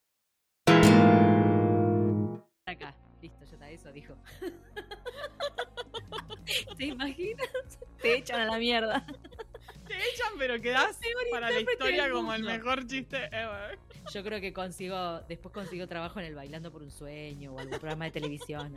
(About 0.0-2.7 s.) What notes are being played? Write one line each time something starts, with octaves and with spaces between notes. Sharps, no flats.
A#2 E3 G#3
G#2 A3 A#3 F4